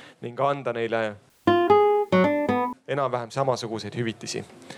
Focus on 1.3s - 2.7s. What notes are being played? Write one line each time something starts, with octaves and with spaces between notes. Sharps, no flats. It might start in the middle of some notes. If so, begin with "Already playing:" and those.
F4
G#4
F#3
D4
B3